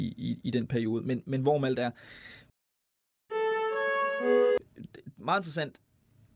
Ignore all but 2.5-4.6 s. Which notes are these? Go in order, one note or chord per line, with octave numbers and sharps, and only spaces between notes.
A4
C#5 C#6
B3 G#4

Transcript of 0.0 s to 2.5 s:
i, i den periode. Men, men hvorom alt er,